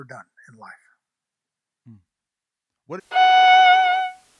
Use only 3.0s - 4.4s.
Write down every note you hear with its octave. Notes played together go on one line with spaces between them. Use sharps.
F#5